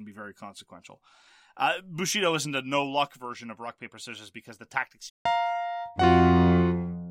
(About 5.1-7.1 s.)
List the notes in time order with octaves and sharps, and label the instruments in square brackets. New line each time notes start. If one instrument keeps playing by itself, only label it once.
[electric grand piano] F5 A#5
[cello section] F2 [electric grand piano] F4 F#4 F#5